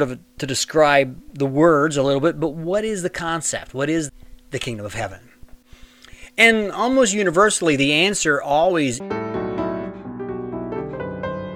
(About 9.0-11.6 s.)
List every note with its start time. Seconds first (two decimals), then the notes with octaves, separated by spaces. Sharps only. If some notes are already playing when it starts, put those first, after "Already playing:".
Already playing: G3
9.10 A2 A4
9.34 B1 F#4
9.58 B1 E4
9.81 G3
10.05 B2
10.19 G4
10.28 B1 F#4
10.52 B1 E4
10.72 A4
10.76 D3 G4
10.93 C5
11.00 F#2 B4
11.23 G1 C5